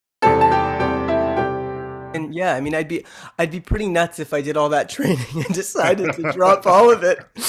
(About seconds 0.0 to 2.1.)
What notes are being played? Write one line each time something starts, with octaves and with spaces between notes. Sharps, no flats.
E2 C3 G3 C4 A4 A5
A5
G4 G5
E2 C3 G3 C4 G4 G5
E4 E5
C3 G3 C4 G4 G5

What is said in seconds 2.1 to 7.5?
in. Yeah, I mean, I'd be, I'd be pretty nuts if I did all that training and decided to drop all of it.